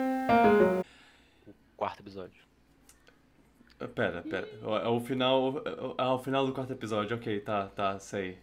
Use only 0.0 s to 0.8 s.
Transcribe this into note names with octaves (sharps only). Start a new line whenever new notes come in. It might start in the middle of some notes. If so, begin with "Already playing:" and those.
Already playing: C4
A#3
G#3
F#3